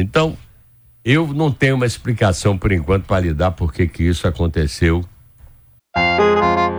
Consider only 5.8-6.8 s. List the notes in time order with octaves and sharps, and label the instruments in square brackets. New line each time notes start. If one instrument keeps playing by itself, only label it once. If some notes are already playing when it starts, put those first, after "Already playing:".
[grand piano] F2 [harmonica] F5
[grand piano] G#3 [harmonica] G#4
[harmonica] G#4
[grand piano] F2 [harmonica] F4
[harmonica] F4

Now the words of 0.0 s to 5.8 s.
Então, eu não tenho uma explicação por enquanto para lidar por que isso aconteceu